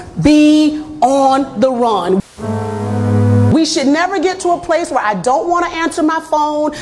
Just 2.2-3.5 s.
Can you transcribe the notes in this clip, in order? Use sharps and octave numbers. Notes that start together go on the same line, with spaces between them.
G#2 A3
B3